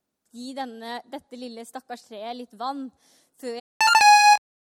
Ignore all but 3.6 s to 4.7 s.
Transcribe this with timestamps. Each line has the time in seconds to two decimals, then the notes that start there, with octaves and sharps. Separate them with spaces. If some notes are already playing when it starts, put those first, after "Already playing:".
3.81 A5
3.87 F6
3.94 A5
4.01 G#5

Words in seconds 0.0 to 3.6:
gi denne, dette lille stakkars treet litt vann før